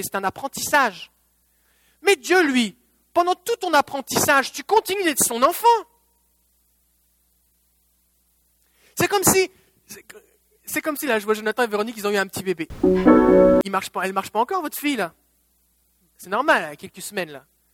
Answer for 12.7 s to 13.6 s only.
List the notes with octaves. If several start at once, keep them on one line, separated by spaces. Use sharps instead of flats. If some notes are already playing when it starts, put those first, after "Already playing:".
F#3
B3 D#4 A4 C#5
F#3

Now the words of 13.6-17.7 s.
Il marche pas, elle marche pas encore, votre fille là. C'est normal, y a quelques semaines là.